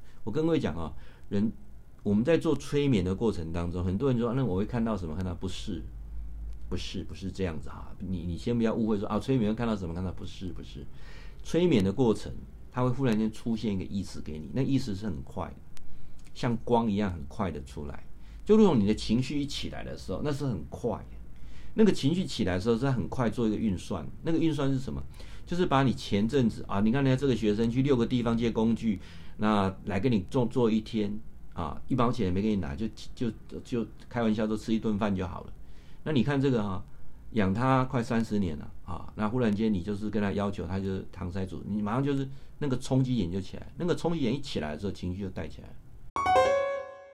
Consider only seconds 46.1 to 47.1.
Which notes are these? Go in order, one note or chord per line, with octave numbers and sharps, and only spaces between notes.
C#6
F#5
C5
C#5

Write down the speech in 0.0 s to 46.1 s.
我跟各位讲啊，人我们在做催眠的过程当中，很多人说那我会看到什么？看到不是，不是，不是这样子哈。你你先不要误会说啊，催眠看到什么？看到不是，不是。催眠的过程，它会忽然间出现一个意识给你，那意识是很快，像光一样很快的出来。就如同你的情绪一起来的时候，那是很快。那个情绪起来的时候，是很快做一个运算。那个运算是什么？就是把你前阵子啊，你看人家这个学生去六个地方借工具，那来跟你做做一天啊，一毛钱也没给你拿，就就，就开玩笑说吃一顿饭就好了。那你看这个啊，养他快三十年了啊，那忽然间你就是跟他要求，他就是搪塞住，你马上就是那个冲击眼就起来，那个冲击眼一起来的时候，情绪就带起来，